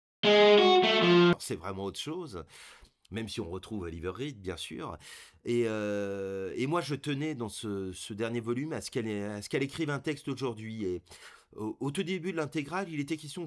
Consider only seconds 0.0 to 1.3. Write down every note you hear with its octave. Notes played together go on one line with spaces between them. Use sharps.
G#3
F#4
A3
F3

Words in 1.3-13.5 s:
c'est vraiment autre chose même si on retrouve Oliver Reed, bien sûr. Et, euh, et moi, je tenais dans ce, dernier volume à ce qu'elle écrive un texte aujourd'hui. Au, au tout début de l'intégrale, il était question